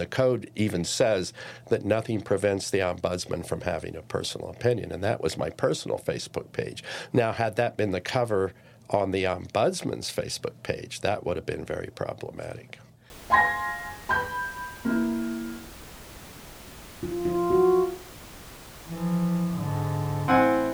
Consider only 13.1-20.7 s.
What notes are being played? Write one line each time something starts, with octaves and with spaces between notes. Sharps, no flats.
F5 G#5 C6 G#6 A#6
B5 G6
A#3 E4
F4
F4
F#4
E3 F3
G#2 D3
A1 C4 E4 F#5 G#5